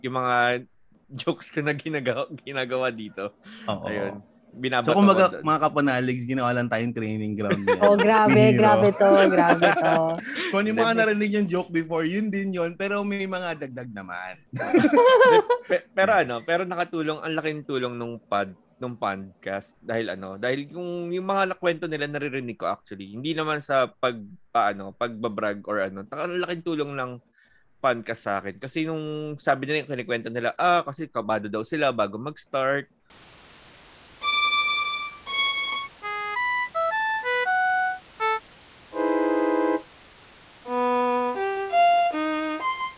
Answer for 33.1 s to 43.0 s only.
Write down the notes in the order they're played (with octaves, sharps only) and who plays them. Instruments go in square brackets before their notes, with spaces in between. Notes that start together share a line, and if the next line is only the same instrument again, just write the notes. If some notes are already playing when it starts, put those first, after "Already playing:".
[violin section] D6
C#6
[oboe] G#4
B5
E5
A5
B4
F#5
A4
[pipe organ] D#4 E4 G#4 B4 C5
[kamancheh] B3
G4
F5
D#4
C6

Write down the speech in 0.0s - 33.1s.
Yung mga jokes ko na ginagawa, ginagawa dito. Oo. Ayun. Binabato So kung mga, mga kapanaligs, ginawa lang tayong training ground niya. Oh, grabe, Ni Hero. grabe to, grabe to. Kung yung mga narinig yung joke before, yun din yun. Pero may mga dagdag naman. Pe- pero ano, pero nakatulong, ang laking tulong nung pod, nung podcast dahil ano, dahil yung yung mga nakwento nila naririnig ko actually. Hindi naman sa pag paano, pagbabrag or ano. Ang laking tulong ng podcast sa akin. Kasi nung sabi nila yung kinikwento nila, ah, kasi kabado daw sila bago mag-start.